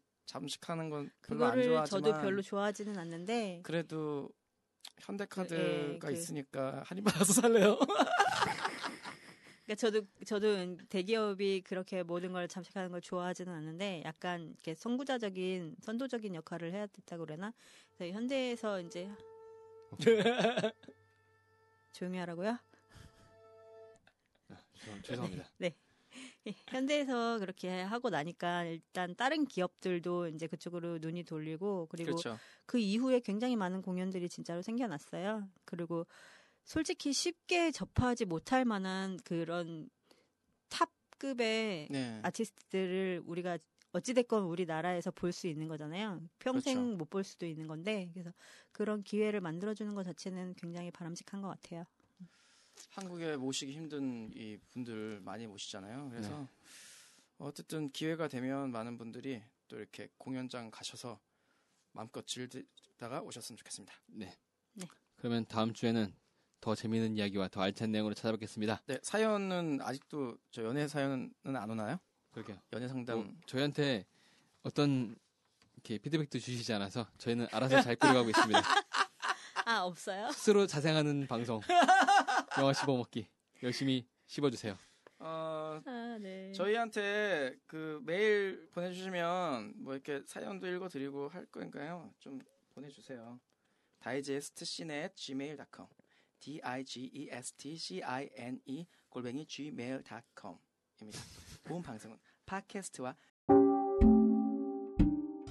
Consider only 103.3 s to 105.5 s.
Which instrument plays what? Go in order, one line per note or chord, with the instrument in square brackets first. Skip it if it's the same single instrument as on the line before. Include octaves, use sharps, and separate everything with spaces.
[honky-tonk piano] C#4 G4
[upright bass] A3 C4
D4 D#4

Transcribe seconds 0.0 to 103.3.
잠식하는 건 별로 안 그거를 좋아하지만 저도 별로 좋아하지는 않는데 그래도 현대카드가 예, 그- 있으니까 할인 받아서 살래요. 그러니까 저도 저도 대기업이 그렇게 모든 걸 잠식하는 걸 좋아하지는 않는데 약간 이렇게 선구자적인 선도적인 역할을 해야 된다고 그러나 그래서 현대에서 이제 조용히 하라고요? 죄송- 죄송합니다. 현대에서 그렇게 하고 나니까 일단 다른 기업들도 이제 그쪽으로 눈이 돌리고 그리고 그렇죠. 그 이후에 굉장히 많은 공연들이 진짜로 생겨났어요. 그리고 솔직히 쉽게 접하지 못할 만한 그런 탑급의 네. 아티스트들을 우리가 어찌됐건 우리나라에서 볼 수 있는 거잖아요. 평생 그렇죠. 못볼 수도 있는 건데, 그래서 그런 기회를 만들어주는 것 자체는 굉장히 바람직한 것 같아요. 한국에 모시기 힘든 이 분들 많이 모시잖아요. 그래서 네. 어쨌든 기회가 되면 많은 분들이 또 이렇게 공연장 가셔서 마음껏 즐기다가 오셨으면 좋겠습니다. 네. 네. 그러면 다음 주에는 더 재미있는 이야기와 더 알찬 내용으로 찾아뵙겠습니다. 네, 사연은 아직도 저 연애 사연은 안 오나요? 그렇게요. 연애 상담 뭐, 저희한테 어떤 이렇게 피드백도 주시지 않아서 저희는 알아서 잘 끌어가고 있습니다. 아, 없어요? 스스로 자생하는 방송. 영화 씹어먹기. 열심히 씹어주세요. 어, 아, 네. 저희한테 그 메일 보내주시면 뭐 이렇게 사연도 읽어드리고 할 거니까요. 좀 보내주세요. digestcine gmail.com d i g e s t c i n e 골뱅이 gmail.com입니다. 본 방송은 팟캐스트와